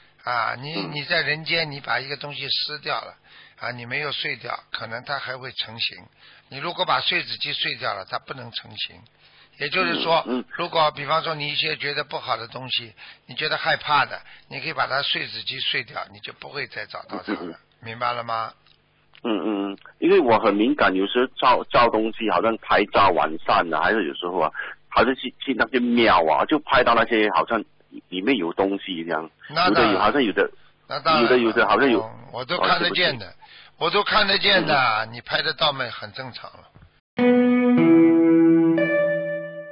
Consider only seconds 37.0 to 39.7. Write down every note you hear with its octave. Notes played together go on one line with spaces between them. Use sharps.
B3
E3
D5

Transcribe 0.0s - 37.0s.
啊，你嗯你在人间，你把一个东西撕掉了，啊，你没有碎掉，可能它还会成型。你如果把碎纸机碎掉了，它不能成型。也就是说，如果比方说你一些觉得不好的东西，你觉得害怕的，你可以把它碎纸机碎掉，你就不会再找到它了。明白了吗？嗯嗯，嗯，因为我很敏感，有时候照照东西，好像拍照晚上的，还是有时候啊，好像去去那些庙啊，就拍到那些好像里面有东西一样，有的有好像有的那当然，有的有的好像有我都看得见的，我都看得见的，你拍得到吗？很正常了，